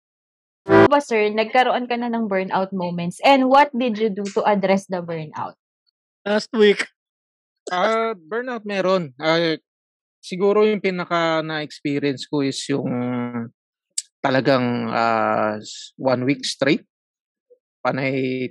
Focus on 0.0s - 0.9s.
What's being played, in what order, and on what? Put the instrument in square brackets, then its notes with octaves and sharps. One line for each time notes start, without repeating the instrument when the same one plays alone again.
[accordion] A2 E3 G3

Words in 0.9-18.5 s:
ba sir, nagkaroon ka na ng burnout moments and what did you do to address the burnout? Last week. Ah, burnout meron. Ah, siguro yung pinaka na-experience ko is yung talagang ah, one week straight. Panay